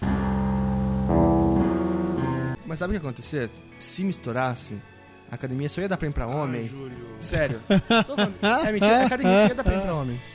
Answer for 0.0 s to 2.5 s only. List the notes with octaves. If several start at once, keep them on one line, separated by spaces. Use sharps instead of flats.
C2 F2
E2
F3 F#3
C3